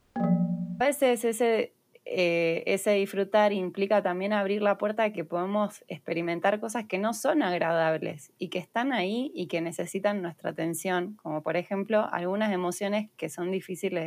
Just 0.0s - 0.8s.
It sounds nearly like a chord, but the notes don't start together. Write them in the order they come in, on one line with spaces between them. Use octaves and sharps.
A#3 F#3 F3